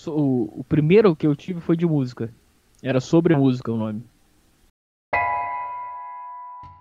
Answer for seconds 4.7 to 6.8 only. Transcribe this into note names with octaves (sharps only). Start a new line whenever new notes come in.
F5 G#5 B5 B6 C7 D#7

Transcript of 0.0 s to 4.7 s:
O, o primeiro que eu tive foi de música. Era sobre música o nome.